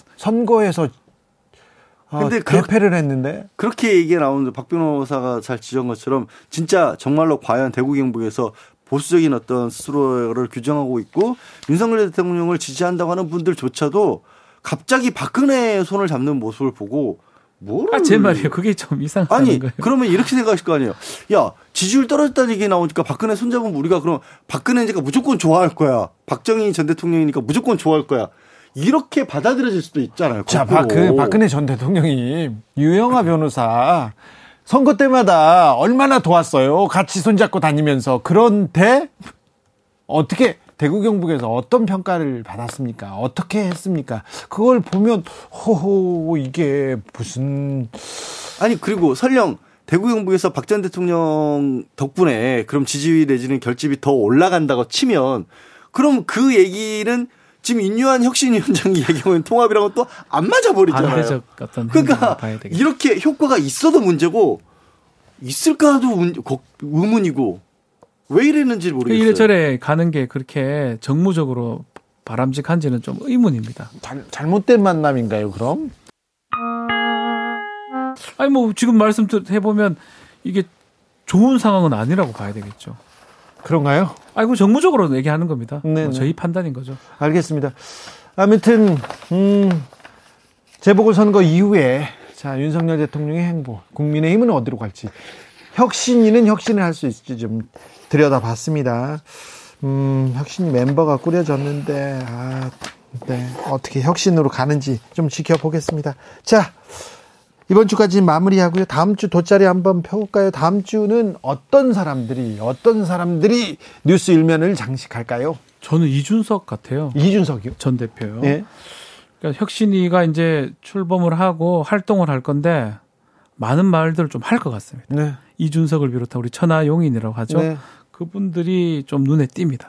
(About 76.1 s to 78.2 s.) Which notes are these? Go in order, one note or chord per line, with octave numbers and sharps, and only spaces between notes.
A#3 D#6
G#4
C4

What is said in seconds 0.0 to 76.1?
선거에서 어, 근데 그- 대패를 했는데 그렇게 얘기가 나오는데 박 변호사가 잘 지적한 것처럼 진짜 정말로 과연 대구 경북에서 보수적인 어떤 스스로를 규정하고 있고 윤석열 대통령을 지지한다고 하는 분들조차도 갑자기 박근혜의 손을 잡는 모습을 보고 뭐를 아, 제 말이에요. 그게 좀 이상하다는 아니 거예요. 그러면 이렇게 생각하실 거 아니에요. 야 지지율 떨어졌다는 얘기 나오니까 박근혜 손잡으면 우리가 그럼 박근혜니까 무조건 좋아할 거야. 박정희 전 대통령이니까 무조건 좋아할 거야. 이렇게 받아들여질 수도 있잖아요. 자, 거꾸로. 박, 그 박근혜 전 대통령이 유영아 변호사 선거 때마다 얼마나 도왔어요. 같이 손잡고 다니면서. 그런데 어떻게 대구 경북에서 어떤 평가를 받았습니까? 어떻게 했습니까? 그걸 보면 호호 이게 무슨 아니 그리고 설령 대구 경북에서 박 전 대통령 덕분에 그럼 지지율 내지는 결집이 더 올라간다고 치면 그럼 그 얘기는 지금 인유한 혁신위원장이 얘기하는 통합이랑은 또 안 맞아 버리잖아요. 그러니까. 이렇게 효과가 있어도 문제고 있을까도 의문이고 왜 이랬는지 모르겠어요. 이래저래 가는 게 그렇게 정무적으로 바람직한지는 좀 의문입니다. 잘, 잘못된 만남인가요, 그럼?